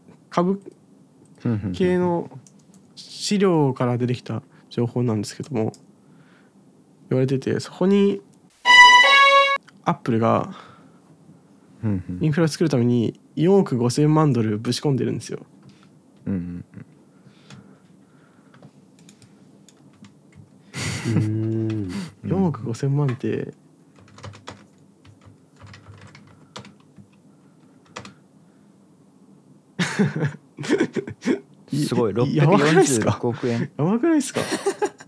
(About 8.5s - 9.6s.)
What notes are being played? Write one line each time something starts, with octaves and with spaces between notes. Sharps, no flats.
B5
C#5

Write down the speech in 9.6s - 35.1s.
アップルが インフラを作るために4億5,000万ドルぶち込んでるんですよ。うんうんうん。4億5,000万って すごい。やばくないっすか？646億円やばくないですか？